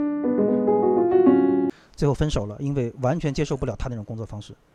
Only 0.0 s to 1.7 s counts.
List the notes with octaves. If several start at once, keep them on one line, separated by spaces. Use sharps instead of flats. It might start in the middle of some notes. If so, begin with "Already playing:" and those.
Already playing: D4
B3
G#3
B3
G#4
F#4
F4
F#4
C#4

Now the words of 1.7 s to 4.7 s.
最后分手了，因为完全接受不了他那种工作方式。